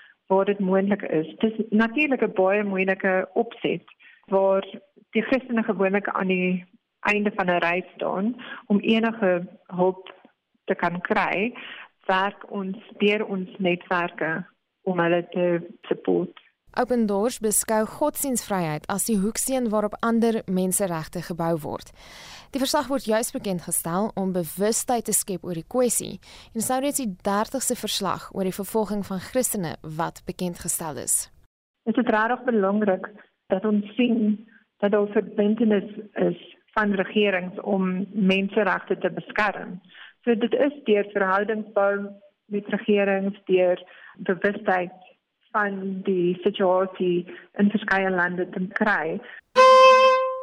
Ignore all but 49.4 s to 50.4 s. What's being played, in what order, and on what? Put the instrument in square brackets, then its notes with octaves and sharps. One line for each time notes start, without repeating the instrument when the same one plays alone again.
[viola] C5